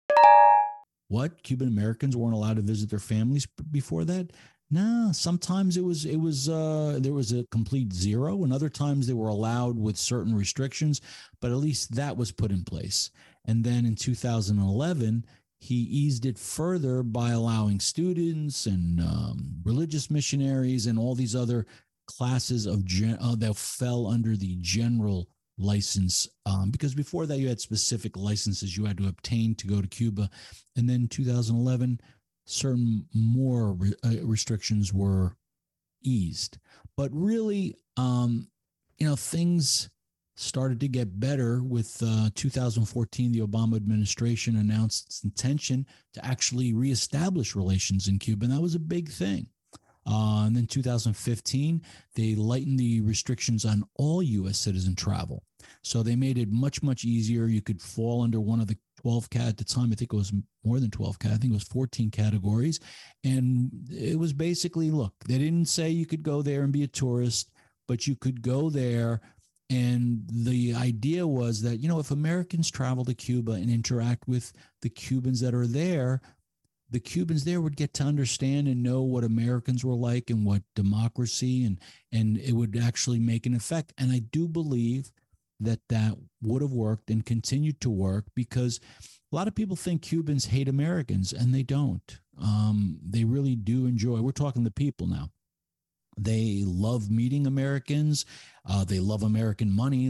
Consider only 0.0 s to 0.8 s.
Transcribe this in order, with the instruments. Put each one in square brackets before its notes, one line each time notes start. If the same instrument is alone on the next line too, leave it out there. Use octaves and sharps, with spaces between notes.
[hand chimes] D5
A#5
G#5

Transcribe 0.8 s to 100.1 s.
what? Cuban Americans weren't allowed to visit their families before that? No, sometimes it was it was uh, there was a complete zero, and other times they were allowed with certain restrictions, but at least that was put in place. And then in 2011, he eased it further by allowing students and um, religious missionaries and all these other classes of gen- uh, that fell under the general license um, because before that you had specific licenses you had to obtain to go to Cuba, and then 2011 certain more re- uh, restrictions were eased. But really, um, you know, things started to get better with uh, 2014. The Obama administration announced its intention to actually reestablish relations in Cuba, and that was a big thing. Uh, and then 2015, they lightened the restrictions on all U.S. citizen travel. So they made it much, much easier. You could fall under one of the 12 cat at the time. I think it was more than 12 cat. I think it was 14 categories. And it was basically look, they didn't say you could go there and be a tourist, but you could go there. And the idea was that, you know, if Americans travel to Cuba and interact with the Cubans that are there, the Cubans there would get to understand and know what Americans were like and what democracy and and it would actually make an effect. And I do believe that that would have worked and continued to work because a lot of people think Cubans hate Americans and they don't. Um, they really do enjoy. We're talking the people now. They love meeting Americans. Uh, they love American money.